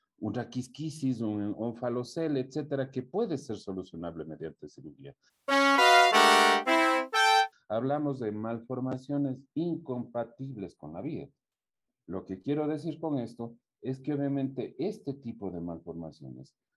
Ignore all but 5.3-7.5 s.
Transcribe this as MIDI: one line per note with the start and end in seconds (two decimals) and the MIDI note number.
5.48 5.77 61
5.78 6.07 66
5.78 6.07 71
5.78 6.07 75
5.78 6.07 77
6.12 6.57 56
6.12 6.57 57
6.12 6.57 62
6.12 6.57 67
6.12 6.57 70
6.12 6.57 78
6.67 7.00 60
6.67 7.00 64
7.13 7.39 69
7.13 7.39 79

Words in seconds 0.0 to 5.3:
un raquisquisis, un, falocel, etcétera, que puede ser solucionable mediante cirugía.